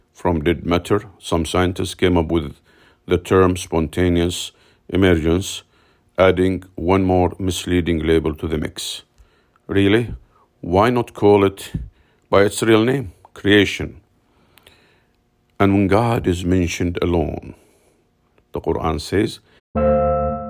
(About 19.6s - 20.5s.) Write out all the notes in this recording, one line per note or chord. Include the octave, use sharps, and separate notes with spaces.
D2 A3 C5 F5 E6